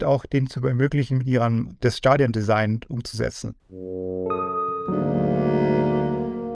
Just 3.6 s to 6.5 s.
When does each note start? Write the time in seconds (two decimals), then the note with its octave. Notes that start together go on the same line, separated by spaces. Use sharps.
3.71 F#2
4.26 A4 D#6
4.88 D2 G#2 F#3 A#3 D4